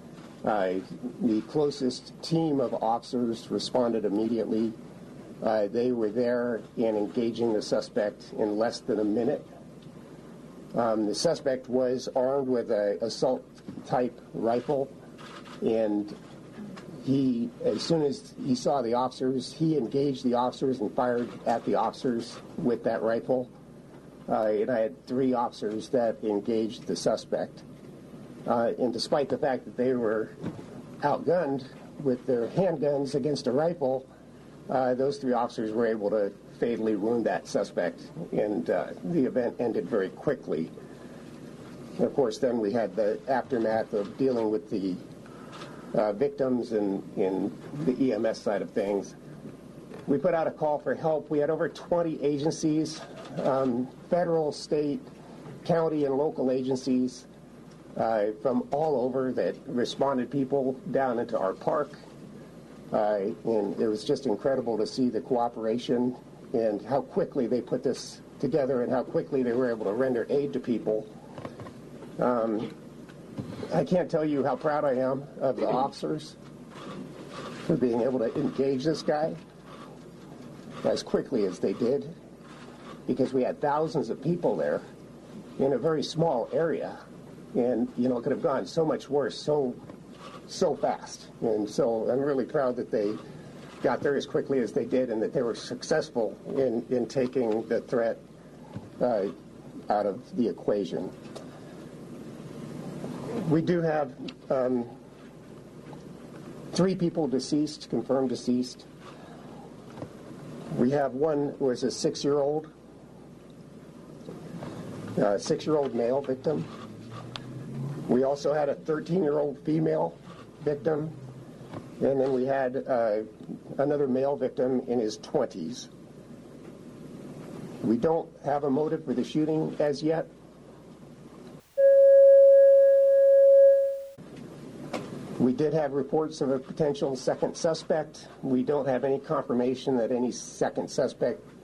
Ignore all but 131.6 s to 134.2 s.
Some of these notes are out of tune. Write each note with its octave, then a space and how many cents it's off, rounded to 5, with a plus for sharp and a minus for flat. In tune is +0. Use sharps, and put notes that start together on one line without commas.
C#5 -15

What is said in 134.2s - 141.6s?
We did have reports of a potential second suspect. We don't have any confirmation that any second suspect